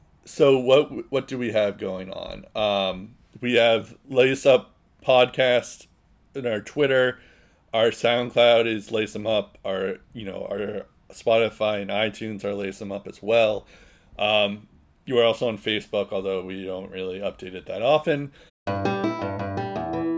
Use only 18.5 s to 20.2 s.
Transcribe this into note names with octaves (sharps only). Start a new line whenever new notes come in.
G2
G3
E4
G2
G2
G3
E2
E3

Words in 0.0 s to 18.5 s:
So what what do we have going on? Um, we have Lace Up podcast in our Twitter. Our SoundCloud is Lace Them Up. Our you know our Spotify and iTunes are Lace Them Up as well. Um, you are also on Facebook, although we don't really update it that often.